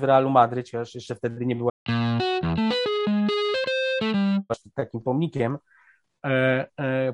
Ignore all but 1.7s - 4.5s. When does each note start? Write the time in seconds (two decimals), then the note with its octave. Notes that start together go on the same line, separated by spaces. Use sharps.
1.88 A#2
2.20 F#4
2.43 E2
2.58 A3
2.70 B4
2.86 G#4
3.07 G#3
3.29 G#4
3.54 C5
3.67 C5
4.01 A3
4.14 G3